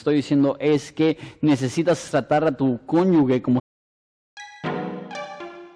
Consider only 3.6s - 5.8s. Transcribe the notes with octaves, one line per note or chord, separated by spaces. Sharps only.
G#5 B6
D#3 F3 F#3 G#3 B3 A#4
D5 G5 G#5
F4